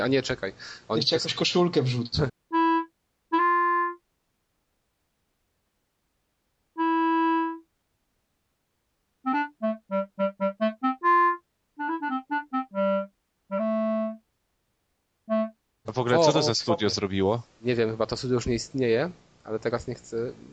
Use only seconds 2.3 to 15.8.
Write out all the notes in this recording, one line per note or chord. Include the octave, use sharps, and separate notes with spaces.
E4
E4
F4
E4
C4
D4
A3
G3
G3
G3
A3
C4
F4
D4
E4
D4
C4
D4
C4
G3
G3
A3
A3